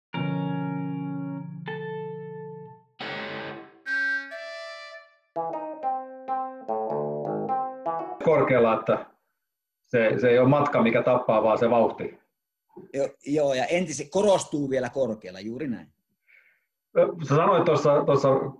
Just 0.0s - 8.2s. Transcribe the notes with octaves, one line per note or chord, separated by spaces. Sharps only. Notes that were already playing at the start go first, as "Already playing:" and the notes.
B2 D3 F3 C#4 A#4
A4 A5
E4 G4 A4 C#5 D#5 F#5
C#4 G6
D5 E5
E3
D#4
C4
C4
A2
D2
G#1
C4
E3
F#4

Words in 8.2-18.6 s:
korkealla, että se, se ei ole matka, mikä tappaa, vaan se vauhti. Jo, joo, ja entisen korostuu vielä korkealla, juuri näin. Sä sanoit tuossa, tuossa